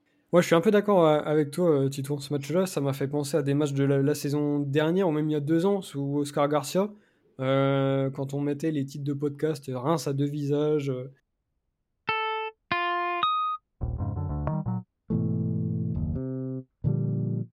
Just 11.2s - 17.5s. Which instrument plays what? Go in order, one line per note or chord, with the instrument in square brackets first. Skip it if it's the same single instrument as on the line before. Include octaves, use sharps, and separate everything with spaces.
[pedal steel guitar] A4
F4
D#6
[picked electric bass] D#1 A#1
F2 G#2 C#3
F#2 D3
D2 D3
D#3 F#3 G3
A#2 F#3
[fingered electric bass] G#2 B2 E3 A3
F#1 D#2
C3
A#2 D3 F3 G3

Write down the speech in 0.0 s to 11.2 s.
Moi, je suis un peu d'accord euh, avec toi, euh, Tito. Ce match-là, ça m'a fait penser à des matchs de la, saison dernière, ou même il y a deux ans, sous Oscar Garcia, quand on mettait les titres de podcast Reims à deux visages,